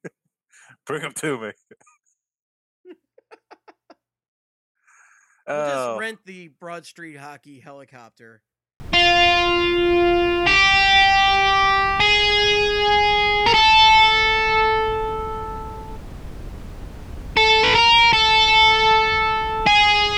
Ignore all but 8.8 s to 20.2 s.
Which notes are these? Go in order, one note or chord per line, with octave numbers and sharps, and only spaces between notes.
F4
G4
G#4
A#4
A4
A4
B4
A#4
A4
G#4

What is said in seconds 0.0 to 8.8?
Bring him to me. We'll oh, just rent the Broad Street Hockey helicopter